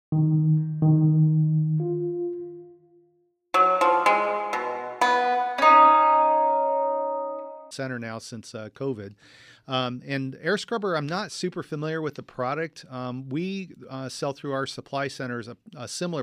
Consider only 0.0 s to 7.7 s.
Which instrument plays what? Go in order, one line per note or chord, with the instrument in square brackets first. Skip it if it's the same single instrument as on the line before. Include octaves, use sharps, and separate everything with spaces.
[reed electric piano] D#3
D#3
F4
[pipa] F#3
F3
G#3
B2
B3
[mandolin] C#4 D#4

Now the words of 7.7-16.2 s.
center now since uh, COVID. Um, and air scrubber, I'm not super familiar with the product. Um, we uh, sell through our supply centers a, a similar